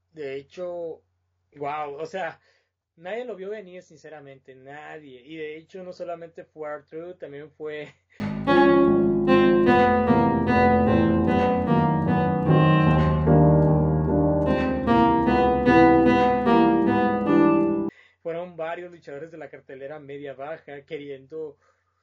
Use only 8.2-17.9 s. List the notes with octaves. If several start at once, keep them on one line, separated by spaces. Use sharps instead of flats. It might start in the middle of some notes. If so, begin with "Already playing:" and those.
Already playing: G#1
G#2 F3 C#4
G#1
G#2 F3 C4
F1 B3
E2 C3 A#3
F1 B3
E2 C3 C4
F#2 B3
D#3 F#3 A#3
F#2 B3
D#3 F#3 C4
D#2
D#3 G3 A#3 D4
D#2
D#3 G3 A#3 D4
C#2 C4
C3 E3 A#3
C#2 B3
C3 E3 B3
G#2 B3
E3 G3 A#3
G#2 B3
E3 G3 D4